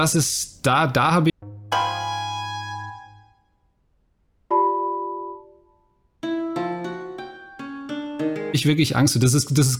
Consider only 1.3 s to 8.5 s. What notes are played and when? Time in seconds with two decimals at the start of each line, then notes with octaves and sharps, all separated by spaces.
1.42 G#2
1.72 F3 G5 G#5 B5
4.51 F4 G4 D5 A5 B5
6.23 E4
6.56 F3
6.84 F#4
7.18 G5
7.59 C#4
7.89 D4
8.19 D#3
8.36 G#3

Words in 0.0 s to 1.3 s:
das ist, da, da habe